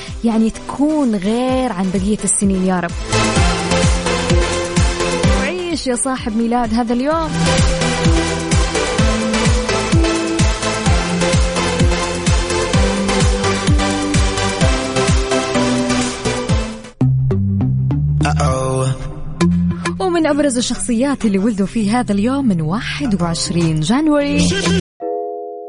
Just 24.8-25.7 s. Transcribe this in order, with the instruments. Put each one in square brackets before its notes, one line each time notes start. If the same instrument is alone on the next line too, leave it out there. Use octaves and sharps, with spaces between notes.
[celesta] E4 G#4 B4 D5 F5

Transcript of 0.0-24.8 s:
يعني تكون غير عن بقية السنين يا رب. وعيش يا صاحب ميلاد هذا اليوم. ومن أبرز الشخصيات اللي ولدوا في هذا اليوم من 21 جانوري.